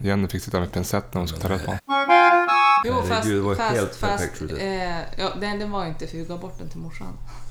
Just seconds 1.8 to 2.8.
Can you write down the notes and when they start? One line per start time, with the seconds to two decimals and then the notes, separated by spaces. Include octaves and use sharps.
1.90 C#4 C#6
2.09 F4 F5 G5 G#5 C6
2.29 F4
2.48 G#5 C#6 D#6 E6